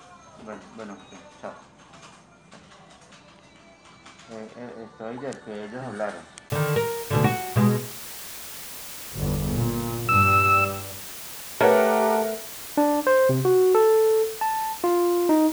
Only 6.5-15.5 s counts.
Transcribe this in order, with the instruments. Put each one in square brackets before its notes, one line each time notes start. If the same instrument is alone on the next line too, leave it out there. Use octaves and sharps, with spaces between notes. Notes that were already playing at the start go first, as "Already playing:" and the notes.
[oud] D3 D#3
A#4
D2 B2 D3
F#4
B2 G#3
[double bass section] G1 E2
A#2
[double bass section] G2 G3 [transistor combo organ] E6
[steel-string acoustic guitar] A3 [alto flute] G4 [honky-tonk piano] A#4 F#5 [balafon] B4 C#5 E5
[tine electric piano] D4
C5
C3
F#4
A4
A5
F4
D#4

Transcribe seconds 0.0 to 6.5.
Bueno, bueno, chao. Eh, eh, estoy de que ellos hablaron